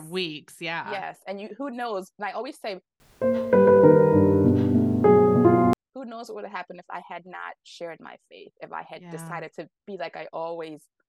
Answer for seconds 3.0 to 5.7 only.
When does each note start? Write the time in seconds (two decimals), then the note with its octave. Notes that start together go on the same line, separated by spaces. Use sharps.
3.22 A#3 C5
3.53 G3 B4
3.67 B4
3.83 D#3 A#4
4.13 G2
4.44 B2
4.74 A3
5.04 F#3 G#4
5.35 B2
5.45 F4